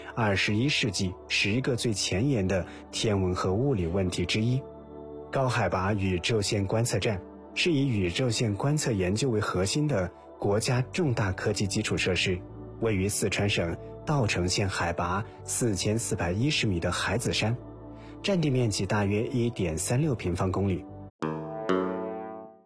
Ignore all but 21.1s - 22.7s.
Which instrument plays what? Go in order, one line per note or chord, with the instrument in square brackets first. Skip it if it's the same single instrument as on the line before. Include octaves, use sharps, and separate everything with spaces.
[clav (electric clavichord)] D#2 [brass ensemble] A2
[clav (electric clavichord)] F#2